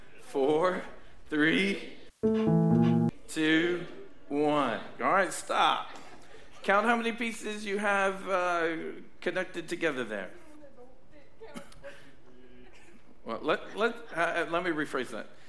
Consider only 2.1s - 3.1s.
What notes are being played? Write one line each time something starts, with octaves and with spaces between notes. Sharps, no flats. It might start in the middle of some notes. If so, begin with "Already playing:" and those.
A3
E3
A#2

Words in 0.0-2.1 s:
4, 3,